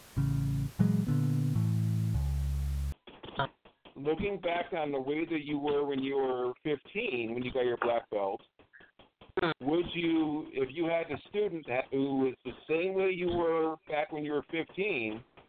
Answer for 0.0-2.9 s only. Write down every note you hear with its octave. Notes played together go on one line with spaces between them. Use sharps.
A1 C#3
A#2 E3 F#3 G#3
A#2 D3 B3
A2 E3
C#2